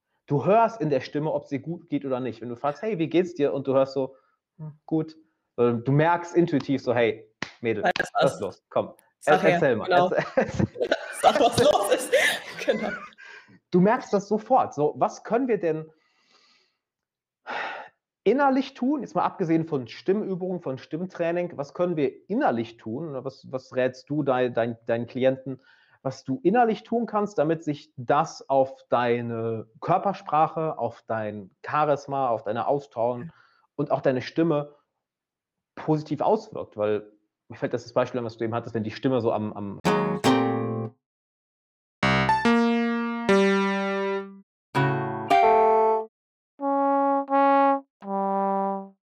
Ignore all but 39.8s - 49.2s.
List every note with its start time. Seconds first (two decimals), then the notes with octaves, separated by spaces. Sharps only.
39.85 D#2 F#3 G#3
40.24 A#2 A3 C4 G4 A#4 C6
42.03 C2
42.29 A5
42.45 A#3
43.29 G3
44.75 A2 C#3 F#4
45.30 G4 F5 G5
45.43 A3
46.62 C#4
47.30 C#4
48.05 G3